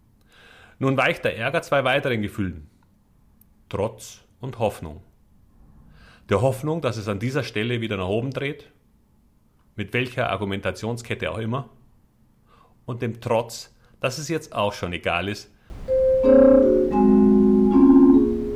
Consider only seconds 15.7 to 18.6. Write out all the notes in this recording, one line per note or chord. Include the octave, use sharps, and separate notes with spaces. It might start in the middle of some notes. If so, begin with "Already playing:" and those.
C5
A#3 C4 D4 G#4 C5 C#5
F#4
F#3 G#3 C4 F#4 G#5
A#3 C4 C#4 F4
G#4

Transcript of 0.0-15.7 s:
Nun weicht der Ärger zwei weiteren Gefühlen. Trotz und Hoffnung. Der Hoffnung, dass es an dieser Stelle wieder nach oben dreht, mit welcher Argumentationskette auch immer, und dem Trotz, dass es jetzt auch schon egal ist,